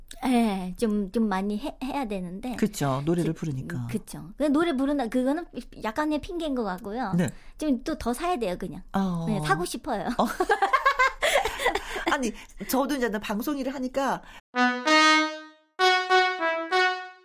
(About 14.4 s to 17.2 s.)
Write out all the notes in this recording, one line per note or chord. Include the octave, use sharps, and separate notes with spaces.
B3
D#4
F#4
F#4
E4
F#4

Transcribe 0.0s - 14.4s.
예, 좀, 좀 많이 해, 해야 되는데. 그쵸. 노래를 부르니까. 그쵸. 노래 부른다, 그거는 약간의 핑계인 것 같고요. 네. 좀또더 사야 돼요, 그냥. 어. 네, 사고 싶어요. 어. 아니, 저도 이제 방송 일을 하니까